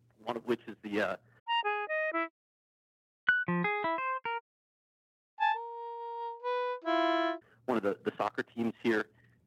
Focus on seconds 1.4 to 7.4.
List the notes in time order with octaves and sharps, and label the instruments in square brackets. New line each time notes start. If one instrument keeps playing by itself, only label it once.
[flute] A#5
G#4
D#5
E4
[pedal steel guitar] F#6
F3
G#4
E4
C5
A#4
[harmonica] G#5 A5
A#4
B4
E4 F4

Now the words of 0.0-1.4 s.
one of which is the uh,